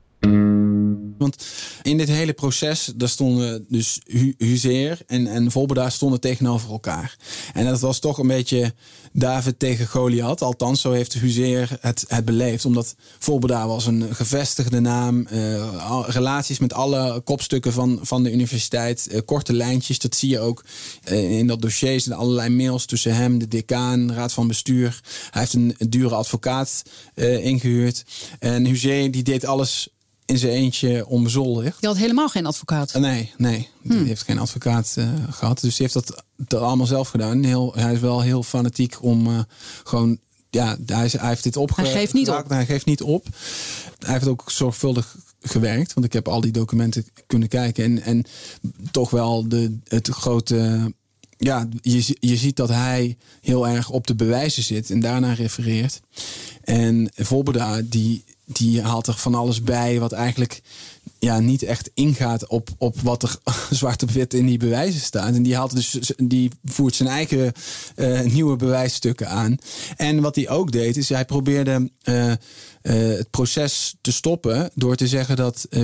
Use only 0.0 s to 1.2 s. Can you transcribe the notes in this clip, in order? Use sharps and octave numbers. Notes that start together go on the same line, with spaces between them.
G#2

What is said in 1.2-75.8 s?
Want in dit hele proces, daar stonden dus Hu- Huzeer en, en Volbeda stonden tegenover elkaar. En dat was toch een beetje David tegen Goliath. Althans, zo heeft Huzeer het, het beleefd. Omdat Volbeda was een gevestigde naam. eh, relaties met alle kopstukken van, van de universiteit. eh, korte lijntjes, dat zie je ook eh, in dat dossier. Er zijn allerlei mails tussen hem, de decaan, de raad van bestuur. Hij heeft een, dure advocaat eh, ingehuurd. En Huzeer die deed alles in zijn eentje onbezoldigd. Je had helemaal geen advocaat. Eh, Nee, nee. Die heeft geen advocaat eh, gehad. Dus die heeft dat, dat allemaal zelf gedaan. Heel, hij is wel heel fanatiek om eh, gewoon ja, hij, hij heeft dit opge- Hij geeft niet op. Hij geeft niet op. Hij heeft ook zorgvuldig gewerkt. Want ik heb al die documenten kunnen kijken. En, en toch wel de, het grote ja, je, je ziet dat hij heel erg op de bewijzen zit en daarna refereert. En Volberda, die, die haalt er van alles bij wat eigenlijk ja, niet echt ingaat op, op wat er zwart op wit in die bewijzen staat. En die, haalt dus, die voert zijn eigen eh, nieuwe bewijsstukken aan. En wat hij ook deed, is hij probeerde eh, eh, het proces te stoppen door te zeggen dat